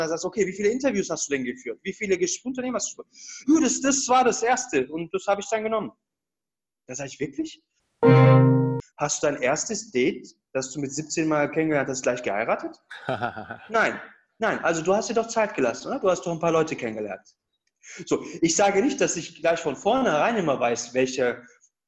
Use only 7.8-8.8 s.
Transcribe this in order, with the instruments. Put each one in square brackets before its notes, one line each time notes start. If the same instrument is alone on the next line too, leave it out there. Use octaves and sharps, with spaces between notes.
[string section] C3 D#3 C4 [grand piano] A#4